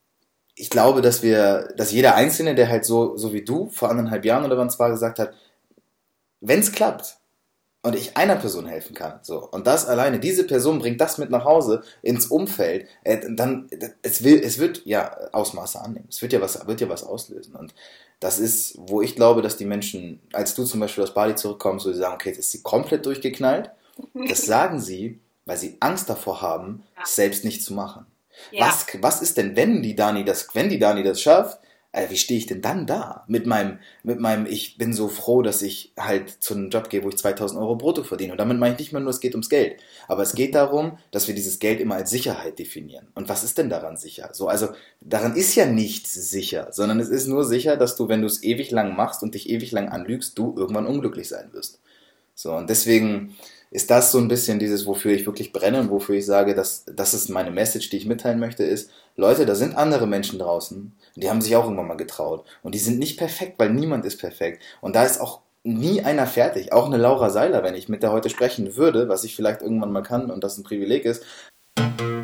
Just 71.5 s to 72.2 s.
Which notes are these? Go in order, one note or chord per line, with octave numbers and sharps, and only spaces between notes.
A#2 D3
A#2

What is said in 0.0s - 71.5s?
ich glaube, dass wir, dass jeder Einzelne, der halt so, so wie du vor anderthalb Jahren oder wann es war, gesagt hat, wenn es klappt und ich einer Person helfen kann, so, und das alleine, diese Person bringt das mit nach Hause ins Umfeld, äh, dann, es will, es wird ja Ausmaße annehmen. Es wird ja was, wird ja was auslösen. Und das ist, wo ich glaube, dass die Menschen, als du zum Beispiel aus Bali zurückkommst, so sie sagen, okay, jetzt ist sie komplett durchgeknallt. Das sagen sie, weil sie Angst davor haben, ja. selbst nicht zu machen. Ja. Was, was ist denn, wenn die Dani das, wenn die Dani das schafft, äh, wie stehe ich denn dann da? Mit meinem, mit meinem, ich bin so froh, dass ich halt zu einem Job gehe, wo ich 2000 Euro brutto verdiene. Und damit meine ich nicht mehr nur, es geht ums Geld. Aber es geht darum, dass wir dieses Geld immer als Sicherheit definieren. Und was ist denn daran sicher? So, also, daran ist ja nichts sicher, sondern es ist nur sicher, dass du, wenn du es ewig lang machst und dich ewig lang anlügst, du irgendwann unglücklich sein wirst. So, und deswegen, ist das so ein bisschen dieses, wofür ich wirklich brenne und wofür ich sage, dass das ist meine Message, die ich mitteilen möchte, ist, Leute, da sind andere Menschen draußen, die haben sich auch irgendwann mal getraut. Und die sind nicht perfekt, weil niemand ist perfekt. Und da ist auch nie einer fertig. Auch eine Laura Seiler, wenn ich mit der heute sprechen würde, was ich vielleicht irgendwann mal kann und das ein Privileg ist,